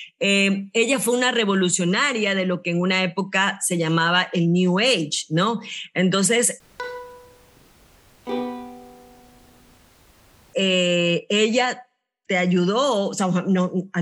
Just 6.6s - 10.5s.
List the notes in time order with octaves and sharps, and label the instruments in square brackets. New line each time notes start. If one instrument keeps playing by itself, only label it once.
[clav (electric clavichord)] B4
[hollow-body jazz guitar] B3 G4 B4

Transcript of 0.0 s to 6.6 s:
Eh, ella fue una revolucionaria de lo que en una época se llamaba el New Age, ¿no? Entonces,